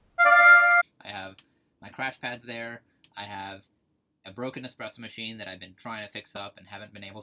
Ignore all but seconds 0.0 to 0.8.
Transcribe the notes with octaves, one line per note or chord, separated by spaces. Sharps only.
F5
D5
F5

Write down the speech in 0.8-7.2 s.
I have my crash pads there. I have a broken espresso machine that I've been trying to fix up and haven't been able